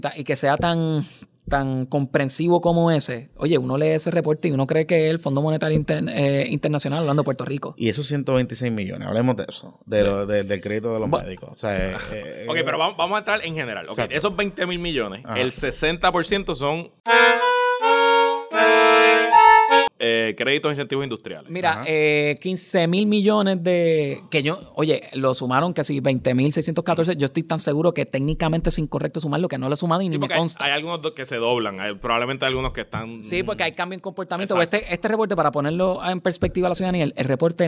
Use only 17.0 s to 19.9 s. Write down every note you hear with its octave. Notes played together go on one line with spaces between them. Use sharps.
A#3 B3 A#4
B4
C#4 A#4
A3 A#3 E4
A4 A5 A#5
C#4 A#4